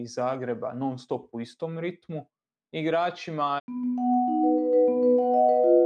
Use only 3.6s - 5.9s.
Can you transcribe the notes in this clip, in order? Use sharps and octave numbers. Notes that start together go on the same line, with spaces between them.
B3
B3
F#5
F#5
D#4
B4
B4
B4
B3
B4
F#5
D#5
B4
F4